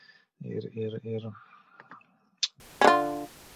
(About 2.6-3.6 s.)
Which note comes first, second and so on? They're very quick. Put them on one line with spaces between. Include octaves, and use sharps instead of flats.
C#4 D3 F4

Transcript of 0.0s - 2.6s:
Ir, ir, ir